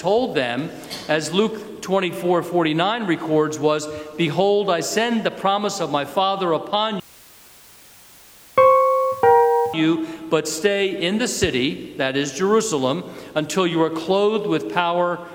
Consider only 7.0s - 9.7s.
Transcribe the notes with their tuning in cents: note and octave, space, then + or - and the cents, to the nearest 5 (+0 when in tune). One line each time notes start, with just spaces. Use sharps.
C5 +0 C#6 +0
A#4 +20 G5 +0 A#5 +30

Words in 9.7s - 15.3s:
you, but stay in the city, that is Jerusalem, until you are clothed with power